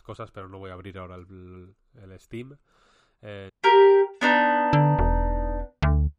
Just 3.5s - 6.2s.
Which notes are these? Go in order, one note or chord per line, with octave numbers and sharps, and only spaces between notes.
G4 A#4
B3 D4 D#4
D3
E1
D2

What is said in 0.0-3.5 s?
cosas, pero no voy a abrir ahora el, Steam. Eh,